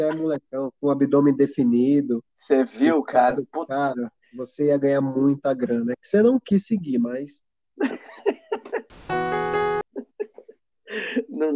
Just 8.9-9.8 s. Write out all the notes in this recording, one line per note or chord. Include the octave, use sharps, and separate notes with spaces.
E3 B3 F#4
G#4
G#4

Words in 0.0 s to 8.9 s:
é molecão, com o abdômen definido. Você viu, cara? Cara, você ia ganhar muita grana. É que você não quis seguir, mas.